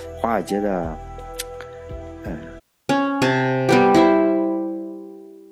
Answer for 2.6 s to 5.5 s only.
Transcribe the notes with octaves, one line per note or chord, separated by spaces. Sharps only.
C#4
C3 G#5 A5
G3 B3 G4
E4 C5 E5